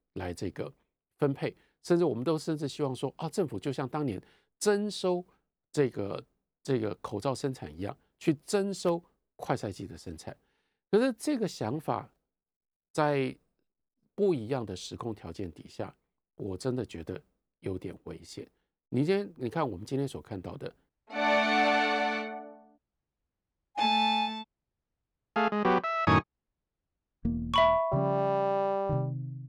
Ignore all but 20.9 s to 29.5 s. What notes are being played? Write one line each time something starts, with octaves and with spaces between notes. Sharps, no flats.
A3 D4 D5 F#5
A3 G#5 A5
A3 G#4 F5
G#3
F#3 B3 G4
E5
F#2 A2 D#3 G#5 C#6 D#6
E1 E2 A#3
E5 B5 C#6
C#3 F3 G3 C#4
C3 D#3